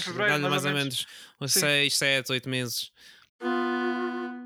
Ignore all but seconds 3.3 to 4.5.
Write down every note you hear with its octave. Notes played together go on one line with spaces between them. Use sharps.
B3 F4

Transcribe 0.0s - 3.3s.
Fevereiro, mais, mais, ou menos, uns 6, 7, 8 meses yeah.